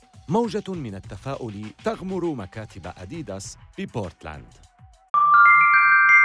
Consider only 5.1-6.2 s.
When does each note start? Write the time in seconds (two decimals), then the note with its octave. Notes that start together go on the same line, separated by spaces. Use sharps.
5.14 D6
5.34 F6
5.46 C7
5.61 D7
5.74 G6
5.92 G6
6.09 C7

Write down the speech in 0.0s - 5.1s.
موجة من التفاؤل تغمر مكاتب أديداس ببورتلاند.